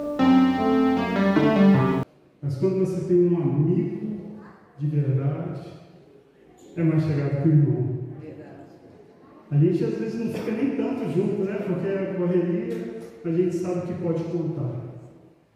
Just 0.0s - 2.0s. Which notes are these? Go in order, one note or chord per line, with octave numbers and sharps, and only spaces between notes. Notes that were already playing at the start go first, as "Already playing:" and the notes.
Already playing: D4
F#2 C4
A3
F#2 A#3
G3
D3 A3
G3
F#2 C3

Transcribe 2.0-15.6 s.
Mas quando você tem um amigo de verdade, é mais chegado que o irmão. A gente às vezes não fica nem tanto junto, né? Porque a correria, a gente sabe que pode contar.